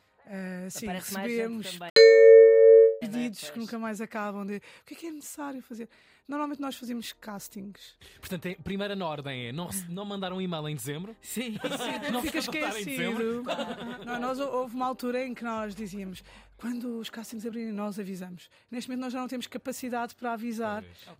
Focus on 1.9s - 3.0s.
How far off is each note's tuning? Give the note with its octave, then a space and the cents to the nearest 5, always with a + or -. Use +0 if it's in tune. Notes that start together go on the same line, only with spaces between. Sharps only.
A4 +45 C#5 +0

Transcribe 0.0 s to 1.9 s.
eh, sim, Aparece recebemos também, é?